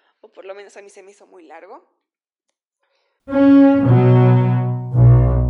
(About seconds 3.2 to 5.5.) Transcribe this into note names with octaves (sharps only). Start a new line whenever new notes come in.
C#4
B2 F#3
B1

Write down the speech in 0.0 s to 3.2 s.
o por lo menos a mí se me hizo muy largo.